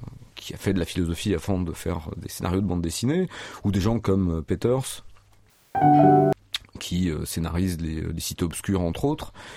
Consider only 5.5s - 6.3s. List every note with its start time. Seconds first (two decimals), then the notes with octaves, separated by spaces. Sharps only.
5.75 G5
5.81 D3 F#5
5.99 E5
6.03 G3 F#5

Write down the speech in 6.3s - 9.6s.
qui scénarise les, les, cités obscures entre autres,